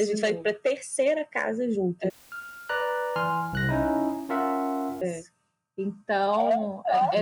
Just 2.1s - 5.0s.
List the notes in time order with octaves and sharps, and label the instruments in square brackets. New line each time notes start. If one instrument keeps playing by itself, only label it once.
[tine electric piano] F6
B4 D5 A#5 F#6
E3 G#5 C6 F6
C2 F#6 A#6
C#4 D#4 E4
C#4 F4 A#4 E5 F#5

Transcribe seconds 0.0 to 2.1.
A gente vai para terceira casa juntas.